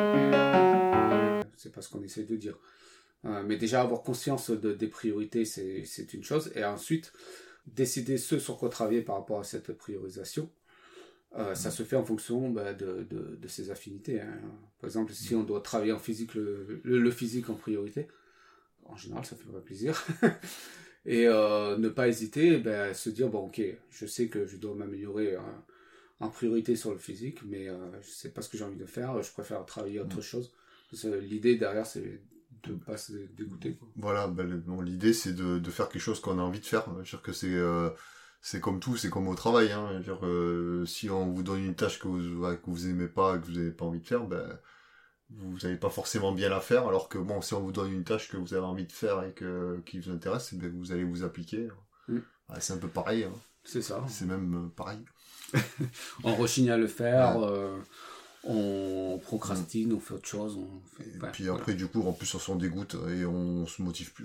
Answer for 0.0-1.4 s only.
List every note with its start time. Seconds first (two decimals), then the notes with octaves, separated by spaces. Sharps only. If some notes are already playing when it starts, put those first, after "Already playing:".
Already playing: G#3
0.13 C#3
0.33 C#4
0.53 F#3
0.73 F#3
0.92 A2
1.11 G#3